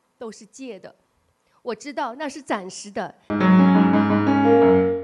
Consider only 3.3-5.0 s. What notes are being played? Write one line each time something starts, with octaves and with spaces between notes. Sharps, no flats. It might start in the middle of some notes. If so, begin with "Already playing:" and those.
Already playing: G#2
F#3
C#4
G#2
G#2
G#2
C#4
A#3
F#2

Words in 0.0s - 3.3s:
都是借的，我知道那是暂时的，